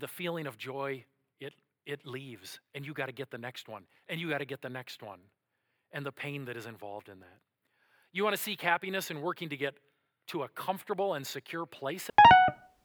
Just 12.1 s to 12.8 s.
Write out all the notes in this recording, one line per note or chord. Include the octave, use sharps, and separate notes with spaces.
G#5
A#5
F#5